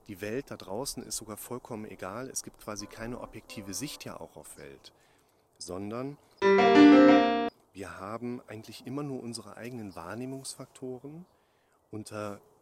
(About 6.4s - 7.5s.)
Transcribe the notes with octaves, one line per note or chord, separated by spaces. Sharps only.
G3
A#3
D4
C4
A#3